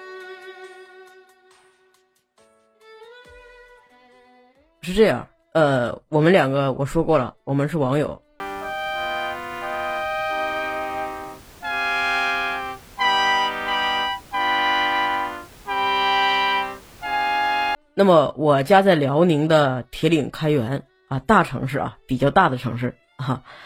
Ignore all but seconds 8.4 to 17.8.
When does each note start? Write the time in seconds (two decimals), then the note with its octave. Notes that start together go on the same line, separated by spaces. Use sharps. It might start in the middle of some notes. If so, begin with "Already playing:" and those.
Already playing: G3 D4 G4
8.61 D#5 G5
8.95 B3 F4
9.62 D#5 G5
10.30 C4 D#4 G4
11.64 C4 G4 F5 G#5
12.99 G3 B3 D#4 G4 G5 B5
13.66 G5 B5
14.34 B3 D4 F4 G5 B5
15.68 G3 C4 G4 G5 B5
17.03 C4 D#4 G4 F5 G#5